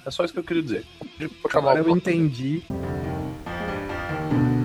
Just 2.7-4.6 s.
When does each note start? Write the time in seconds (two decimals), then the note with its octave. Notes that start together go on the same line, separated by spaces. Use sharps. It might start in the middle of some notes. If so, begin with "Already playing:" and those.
Already playing: F2 C3 G3
2.83 D2 D3
3.03 D#2 D#3
3.46 F2 F3
3.60 G#3
3.68 G2 G3
3.89 F2 F3
4.09 D#2 D#3
4.30 D2 B2 D3 B3 D4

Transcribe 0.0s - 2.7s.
É só isso que eu queria dizer. Agora eu entendi